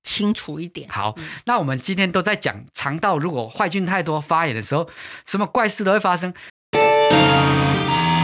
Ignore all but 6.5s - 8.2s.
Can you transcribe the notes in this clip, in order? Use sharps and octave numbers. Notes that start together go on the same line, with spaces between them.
A4 D5
F2 C#3 D#4 F5
G4
E2 A#5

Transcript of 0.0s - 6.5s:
清楚一点。好，那我们今天都在讲肠道，如果坏菌太多发炎的时候，什么怪事都会发生。